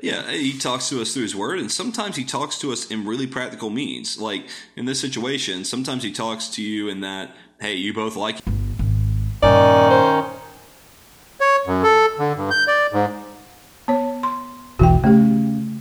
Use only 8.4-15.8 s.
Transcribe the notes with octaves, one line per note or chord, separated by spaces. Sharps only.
G1
G#1
G2 A#2 D#3 C#4 D#4 D5
C5
C#5
F#2
A4
D3
G2
G6
D5
G#2
B3 C#5
C6
E1 B1 E3 F#4 G5
C#3 A3 G4